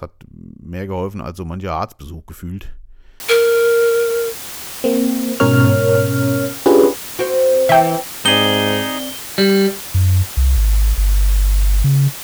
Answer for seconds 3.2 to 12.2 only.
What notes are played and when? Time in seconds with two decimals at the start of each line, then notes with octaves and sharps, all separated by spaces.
3.29 A#4
4.84 A#3 C4
5.40 G#2 B2 C#4 A#4 C#5 F6
6.66 C#4 D4 F4 G4 G#4 B4
7.19 C4 F#4
7.69 E3 E5 G5
8.26 G#2 C4 D#4 G#4 D5 G7
9.38 G3
9.94 F#2
10.37 C2
10.57 G#1
10.98 G1
11.84 C#3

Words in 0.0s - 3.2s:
hat mehr geholfen als so mancher Arztbesuch gefühlt.